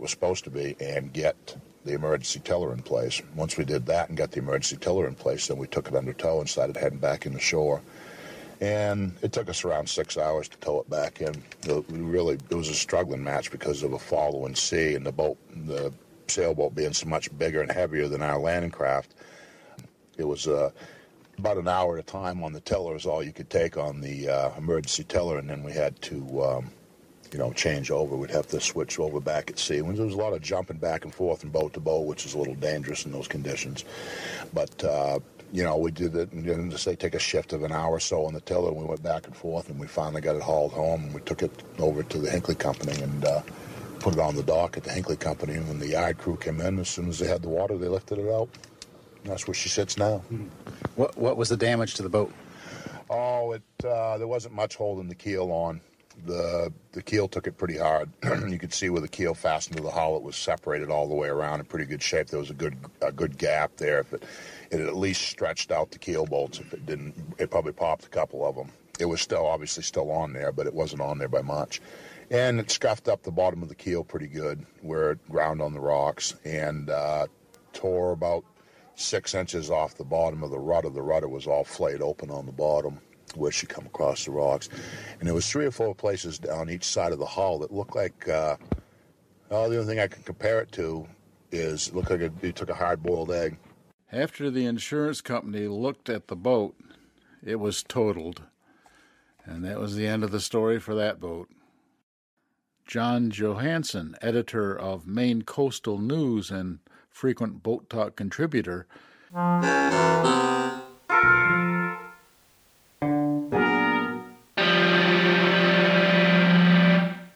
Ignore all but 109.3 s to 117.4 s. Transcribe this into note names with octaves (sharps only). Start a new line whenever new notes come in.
F3
C#2 C#4
F#2 E3
C3 B3
F4 A4 A#4
B1
E3 F3
D3
A#2 F#3 B3 D4 G#4 A#4
F3 G3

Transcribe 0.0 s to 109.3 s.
was supposed to be and get the emergency tiller in place. Once we did that and got the emergency tiller in place, then we took it under tow and started heading back in the shore. And it took us around six hours to tow it back in. We really, it was a struggling match because of a following sea and the boat, the sailboat being so much bigger and heavier than our landing craft. It was uh, about an hour at a time on the tiller is all you could take on the uh, emergency tiller, and then we had to um, you know, change over. We'd have to switch over back at sea. When there was a lot of jumping back and forth from boat to boat, which is a little dangerous in those conditions. But uh, you know, we did it, and just say take a shift of an hour or so on the tiller, and we went back and forth, and we finally got it hauled home, and we took it over to the Hinckley Company and uh, put it on the dock at the Hinckley Company. And when the yard crew came in, as soon as they had the water, they lifted it out. that's where she sits now. What What was the damage to the boat? Oh, it uh, there wasn't much holding the keel on the the keel took it pretty hard. you could see where the keel fastened to the hull; it was separated all the way around in pretty good shape. There was a good a good gap there. It, it at least stretched out the keel bolts. If it didn't, it probably popped a couple of them. it was still obviously still on there, but it wasn't on there by much. And it scuffed up the bottom of the keel pretty good where it ground on the rocks and uh, tore about six inches off the bottom of the rudder. The rudder was all flayed open on the bottom where she come across the rocks. And there was three or four places down each side of the hull that looked like, uh, oh, the only thing I can compare it to is it looked like a, you took a hard-boiled egg. After the insurance company looked at the boat, it was totaled. And that was the end of the story for that boat. John Johansen, editor of Maine Coastal News and frequent Boat Talk contributor,